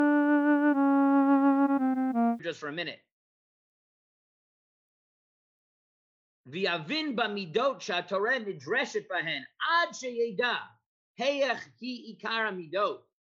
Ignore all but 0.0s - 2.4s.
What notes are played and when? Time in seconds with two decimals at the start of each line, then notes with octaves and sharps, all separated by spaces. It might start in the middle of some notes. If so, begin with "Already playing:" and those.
Already playing: D4
0.74 C#4
1.68 C#4
1.78 C4
1.95 C4
2.13 A#3